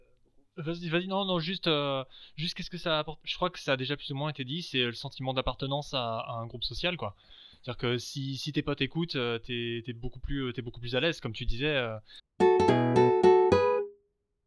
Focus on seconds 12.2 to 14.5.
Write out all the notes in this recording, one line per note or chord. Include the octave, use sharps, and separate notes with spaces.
F#4 A4
A4
B2 E4 G#4
F#4 A4
F#4 A4
G#4 B4